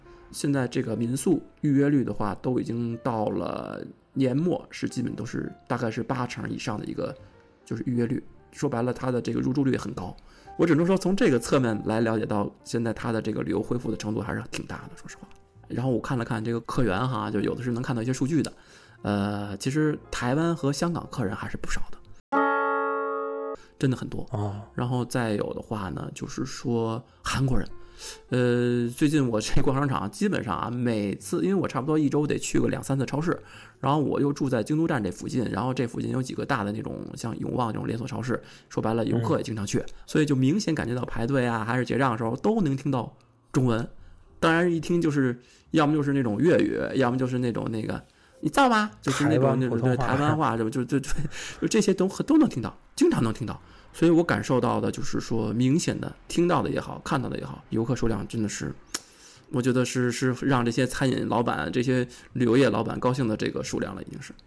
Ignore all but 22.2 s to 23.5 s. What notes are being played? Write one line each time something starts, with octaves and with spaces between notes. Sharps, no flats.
C#4 A4 D#5